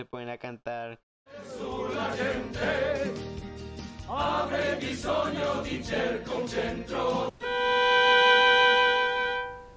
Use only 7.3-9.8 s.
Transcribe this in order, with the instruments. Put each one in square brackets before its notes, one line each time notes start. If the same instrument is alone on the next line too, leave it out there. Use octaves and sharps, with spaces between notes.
[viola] B4 G5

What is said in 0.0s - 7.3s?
pueden a cantar. La gente apre bisogno di cerco un centro